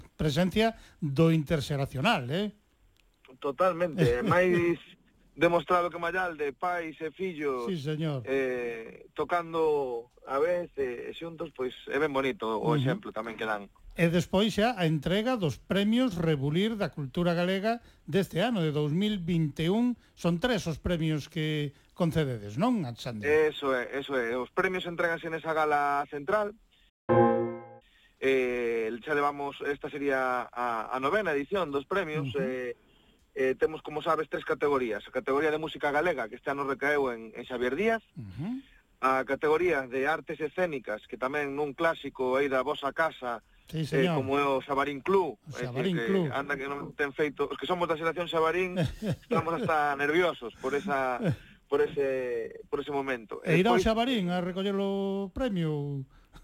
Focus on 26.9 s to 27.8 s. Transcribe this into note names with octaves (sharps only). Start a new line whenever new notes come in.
A#2 C5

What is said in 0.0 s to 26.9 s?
presencia do interxeracional, eh? Totalmente, máis demostrado que Mallalde, pais e fillos sí, señor. Eh, tocando a vez e eh, xuntos, pois é ben bonito o uh -huh. exemplo tamén que dan. E despois xa a entrega dos premios Rebulir da Cultura Galega deste ano, de 2021. Son tres os premios que concededes, non, Alexandre? Eso é, eso é. Os premios entreganse nesa gala central,